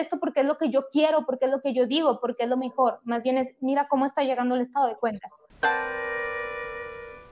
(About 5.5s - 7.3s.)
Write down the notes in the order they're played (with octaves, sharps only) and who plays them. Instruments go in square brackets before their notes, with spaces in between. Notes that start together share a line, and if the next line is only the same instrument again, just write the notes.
[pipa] C4 F#5 A5 [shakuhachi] A#4 [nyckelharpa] B4 D5 [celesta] G6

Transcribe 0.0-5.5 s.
esto porque es lo que yo quiero, porque es lo que yo digo, porque es lo mejor. Más bien es, mira cómo está llegando el estado de cuenta.